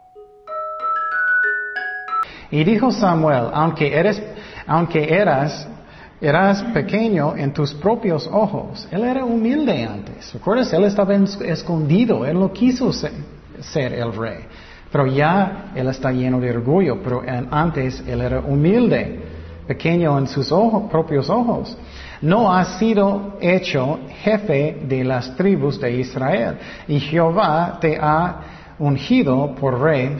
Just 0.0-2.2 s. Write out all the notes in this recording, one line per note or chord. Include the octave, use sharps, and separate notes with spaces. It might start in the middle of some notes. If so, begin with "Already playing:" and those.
Already playing: F#5
G#4
D#5 E6
B4 E6
G#6
F#5 F#6
F#6
G#4 A6
F#5 G#6
E6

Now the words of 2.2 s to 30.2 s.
Y dijo Samuel, aunque eres, aunque eras, eras pequeño en tus propios ojos, él era humilde antes. ¿Recuerdas? Él estaba escondido, él no quiso ser el rey. Pero ya él está lleno de orgullo, pero antes él era humilde, pequeño en sus ojos, propios ojos. No has sido hecho jefe de las tribus de Israel, y Jehová te ha ungido por rey